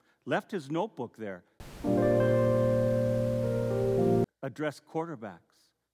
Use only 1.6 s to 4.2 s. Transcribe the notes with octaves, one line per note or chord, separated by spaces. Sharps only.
A#2 G3 A#3 D4
C5
D5
C5
A#4
G4
A#2 F3 A#3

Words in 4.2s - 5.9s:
addressed quarterbacks.